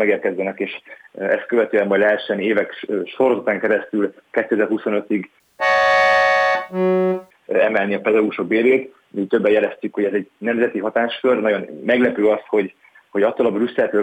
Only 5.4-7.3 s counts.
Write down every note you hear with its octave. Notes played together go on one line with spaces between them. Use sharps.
C#5 D#5 F#5 A5
F#3